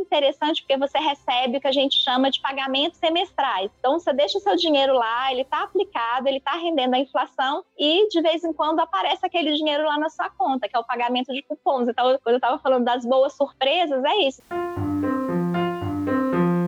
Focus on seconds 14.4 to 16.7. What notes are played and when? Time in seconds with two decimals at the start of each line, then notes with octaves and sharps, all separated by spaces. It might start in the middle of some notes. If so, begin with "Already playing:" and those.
14.51 F4
14.76 G2
15.03 C4
15.28 F3
15.54 F4
15.81 G2
16.07 C4
16.33 F3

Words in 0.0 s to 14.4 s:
interessante porque você recebe o que a gente chama de pagamentos semestrais. Então, você deixa o seu dinheiro lá, ele está aplicado, ele está rendendo a inflação e de vez em quando aparece aquele dinheiro lá na sua conta, que é o pagamento de cupons. Então, quando eu estava falando das boas surpresas, é isso.